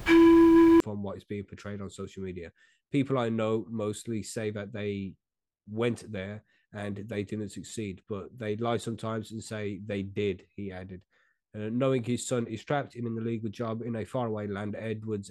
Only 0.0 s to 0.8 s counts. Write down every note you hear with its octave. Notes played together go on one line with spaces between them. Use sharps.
E4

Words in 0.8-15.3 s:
from what is being portrayed on social media people I know mostly say that they went there and they didn't succeed, but they lie sometimes and say they did, he added. Uh, knowing his son is trapped in an illegal job in a faraway land, Edward's